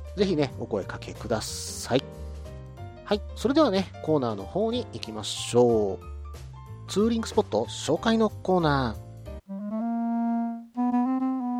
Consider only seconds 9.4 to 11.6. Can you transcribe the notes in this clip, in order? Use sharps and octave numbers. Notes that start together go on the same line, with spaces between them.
G3
G#3
A3
A#3
B3
B3
C4
C4
B3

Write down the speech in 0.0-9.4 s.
ぜひね、お声かけください。はい、それではね、コーナーの方に行きましょう。ツーリングスポット紹介のコーナー。